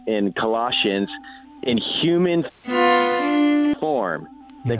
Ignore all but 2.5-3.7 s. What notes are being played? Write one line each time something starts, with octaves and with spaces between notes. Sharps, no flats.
B3 F4
D4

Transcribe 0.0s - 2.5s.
in colossians in human